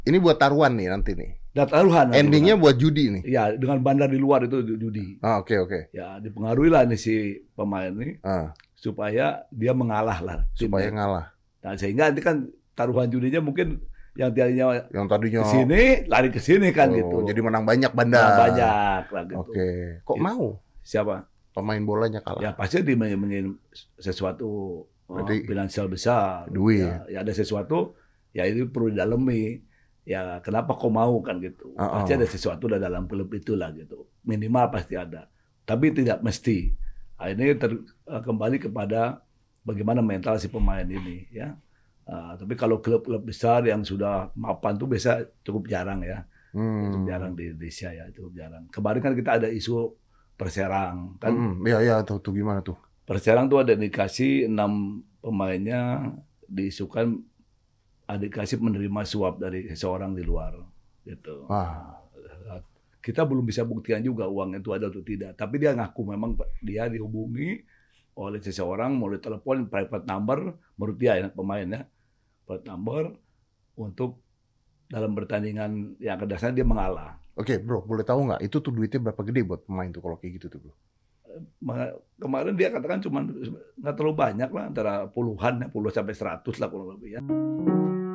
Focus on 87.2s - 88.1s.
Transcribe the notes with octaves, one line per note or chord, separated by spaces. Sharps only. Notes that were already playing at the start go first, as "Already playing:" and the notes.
Already playing: C#3
D#4
F3
D#3 F#3